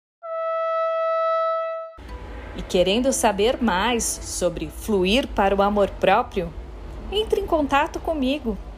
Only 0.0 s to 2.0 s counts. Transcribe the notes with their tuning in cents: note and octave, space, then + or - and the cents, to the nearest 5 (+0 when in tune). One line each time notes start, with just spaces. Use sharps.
E5 -15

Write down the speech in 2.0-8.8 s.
E querendo saber mais sobre fluir para o amor próprio, entre em contato comigo.